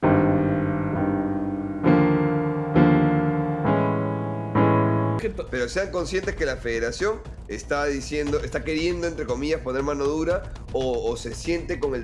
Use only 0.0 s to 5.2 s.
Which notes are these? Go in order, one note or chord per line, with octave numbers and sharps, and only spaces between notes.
G#1 G2 D#3
G#1 G2 D#3
D#2 D3 F3 A#3
D#2 D3 F3 A#3
A2 E3 G#3 C#4
A2 E3 G#3 C#4